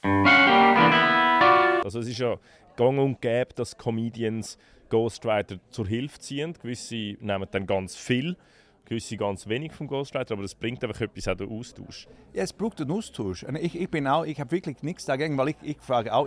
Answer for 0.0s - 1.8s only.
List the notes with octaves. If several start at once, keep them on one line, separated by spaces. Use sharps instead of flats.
G2
C#4 F5 F#5
G3 A#3 G4
D3 E3 A#3 B3
B3 E4
F4 F#4 D5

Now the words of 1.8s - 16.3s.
Also es ist ja gang und gäbe, dass Comedians Ghostwriter zur Hilfe ziehen. Gewisse nehmen dann ganz viel gewisse ganz wenig vom Ghostwriter, aber das bringt einfach etwas auch den Austausch. Ja, es braucht einen Austausch. Und ich, ich bin auch, ich habe wirklich nichts dagegen, weil ich, ich frage auch